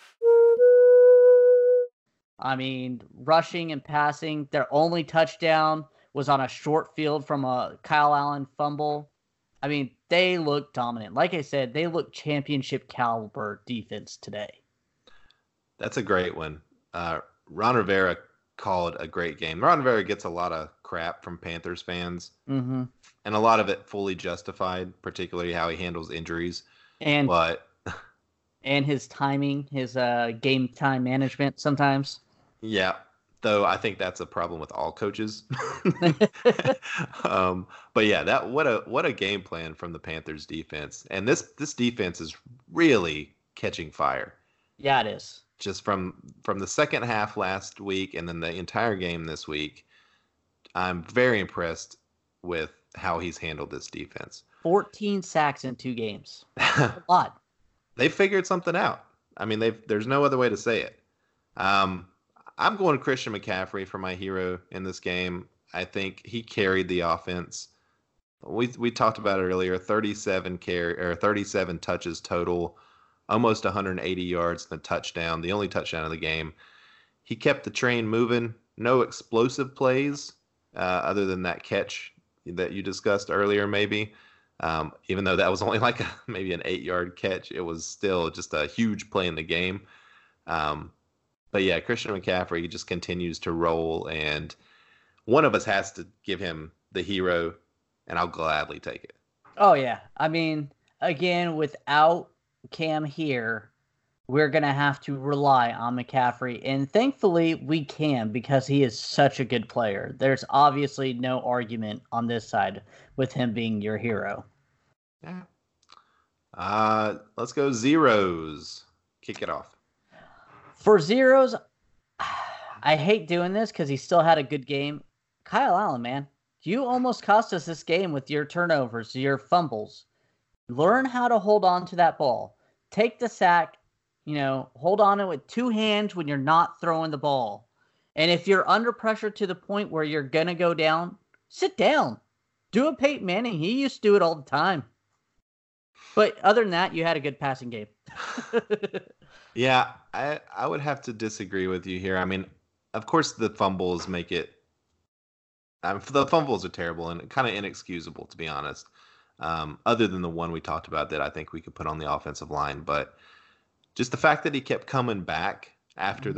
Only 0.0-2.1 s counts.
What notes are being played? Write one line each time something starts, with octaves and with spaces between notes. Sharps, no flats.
A#4
B4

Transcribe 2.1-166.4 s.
I mean, rushing and passing. Their only touchdown was on a short field from a Kyle Allen fumble. I mean, they look dominant. Like I said, they look championship caliber defense today. That's a great one. Uh, Ron Rivera called a great game. Ron Rivera gets a lot of crap from Panthers fans, mm-hmm. and a lot of it fully justified, particularly how he handles injuries. And but and his timing, his uh, game time management sometimes. Yeah, though I think that's a problem with all coaches. um, but yeah, that what a what a game plan from the Panthers defense, and this this defense is really catching fire. Yeah, it is. Just from from the second half last week, and then the entire game this week, I'm very impressed with how he's handled this defense. 14 sacks in two games. a lot. They figured something out. I mean, they've there's no other way to say it. Um, I'm going to Christian McCaffrey for my hero in this game. I think he carried the offense. We we talked about it earlier. 37 carry or 37 touches total, almost 180 yards and a touchdown. The only touchdown of the game. He kept the train moving. No explosive plays other than that catch that you discussed earlier, maybe. Um, even though that was only like a, maybe an eight yard catch, it was still just a huge play in the game. Um, but yeah, Christian McCaffrey just continues to roll, and one of us has to give him the hero, and I'll gladly take it. Oh yeah, I mean, again, without Cam here, we're gonna have to rely on McCaffrey, and thankfully we can because he is such a good player. There's obviously no argument on this side with him being your hero. Yeah. Uh, let's go zeros. Kick it off. For zeros, I hate doing this because he still had a good game. Kyle Allen, man, you almost cost us this game with your turnovers, your fumbles. Learn how to hold on to that ball. Take the sack, you know, hold on to it with two hands when you're not throwing the ball. And if you're under pressure to the point where you're going to go down, sit down. Do a Peyton Manning. He used to do it all the time. But other than that, you had a good passing game. Yeah, I I would have to disagree with you here. I mean, of course the fumbles make it. Um, the fumbles are terrible and kind of inexcusable, to be honest. Um, other than the one we talked about that I think we could put on the offensive line, but just the fact that he kept coming back after mm-hmm.